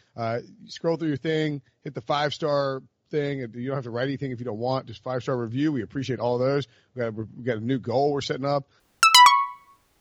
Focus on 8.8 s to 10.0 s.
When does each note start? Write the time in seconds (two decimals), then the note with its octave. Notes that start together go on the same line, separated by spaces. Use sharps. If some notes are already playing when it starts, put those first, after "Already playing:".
9.03 E6
9.15 B5
9.26 C#6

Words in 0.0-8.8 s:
Uh, scroll through your thing, hit the five star thing. You don't have to write anything if you don't want. Just five star review. We appreciate all those. We got, we got a new goal we're setting up.